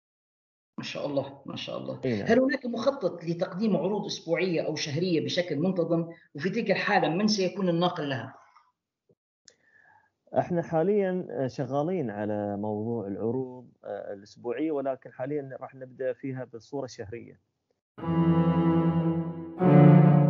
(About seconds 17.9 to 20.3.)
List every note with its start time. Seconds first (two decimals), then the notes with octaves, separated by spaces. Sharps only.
18.00 F2 E3
19.59 D#2 D3 F3 F#3